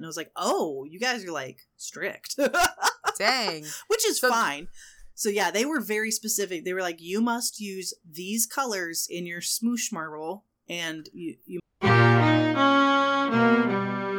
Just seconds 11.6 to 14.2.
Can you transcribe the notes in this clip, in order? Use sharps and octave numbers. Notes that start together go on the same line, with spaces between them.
A#2 G4
D#4
C#4
B2 A#3
G3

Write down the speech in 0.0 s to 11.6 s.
And I was like, oh, you guys are like strict. Dang. Which is so, fine. So yeah, they were very specific. They were like, you must use these colors in your smoosh marble, and you you